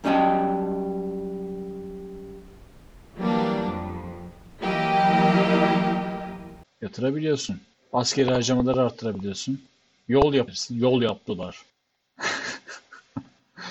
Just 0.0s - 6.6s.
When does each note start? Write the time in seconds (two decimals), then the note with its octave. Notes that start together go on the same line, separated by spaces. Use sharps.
0.04 F#2 G3 C#4 D#5 G5 A5
3.17 E3 F#3 G3 A#3 D4
3.63 F2
4.60 E3 F#3 A#3 E4 G4 D#5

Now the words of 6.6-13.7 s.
yatırabiliyorsun. Askeri harcamaları arttırabiliyorsun. Yol yapırsın. Yol yaptılar.